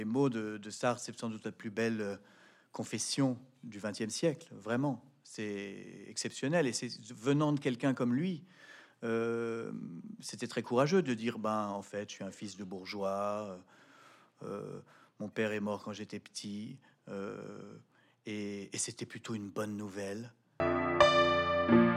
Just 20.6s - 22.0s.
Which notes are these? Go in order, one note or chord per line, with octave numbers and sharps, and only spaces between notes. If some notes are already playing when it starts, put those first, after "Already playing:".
Already playing: F2 D3 F3 E5
D5
A#2 F3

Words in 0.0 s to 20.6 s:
Les mots de, de Sartre, c'est sans doute la plus belle euh, confession du XXe siècle, vraiment c'est exceptionnel. Et c'est venant de quelqu'un comme lui, euh, c'était très courageux de dire ben en fait, je suis un fils de bourgeois. Euh, mon père est mort quand j'étais petit, euh, et, c'était plutôt une bonne nouvelle